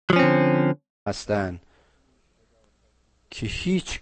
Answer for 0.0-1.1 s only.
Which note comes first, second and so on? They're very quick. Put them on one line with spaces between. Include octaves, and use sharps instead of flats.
F#3 F3 C#4 C4 D3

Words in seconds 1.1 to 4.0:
هستن که هیچ